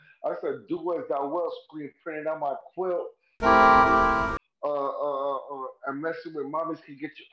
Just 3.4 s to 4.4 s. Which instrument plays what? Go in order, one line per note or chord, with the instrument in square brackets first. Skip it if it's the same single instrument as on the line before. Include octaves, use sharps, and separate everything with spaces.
[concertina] A3 C4 E4 G4 A#4
A3 C4 E4 G4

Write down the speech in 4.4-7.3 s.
uh, uh, uh, and messing with mommies can get you.